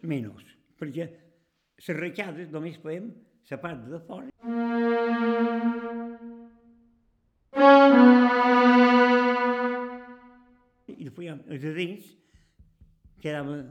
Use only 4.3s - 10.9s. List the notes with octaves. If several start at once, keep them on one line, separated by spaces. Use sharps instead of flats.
A#3
C#4
B3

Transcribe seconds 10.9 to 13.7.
i després els de dins quedava,